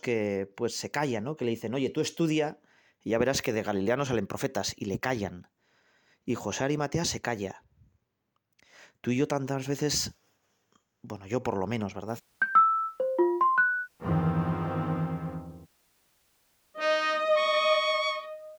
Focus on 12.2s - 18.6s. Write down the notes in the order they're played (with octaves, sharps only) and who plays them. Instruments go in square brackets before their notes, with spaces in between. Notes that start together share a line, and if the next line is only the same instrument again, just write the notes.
[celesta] G6
E6
C5
F4
C6
F#6
[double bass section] E2 G2 D#3 F3 C4
[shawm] D#4 [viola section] D#5
[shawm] C#6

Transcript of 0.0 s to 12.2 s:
que pues se calla, ¿no? Que le dicen, "Oye, tú estudia y ya verás que de Galilea no salen profetas" y le callan. Y José Arimatea se calla. Tú y yo tantas veces, bueno, yo por lo menos, ¿verdad?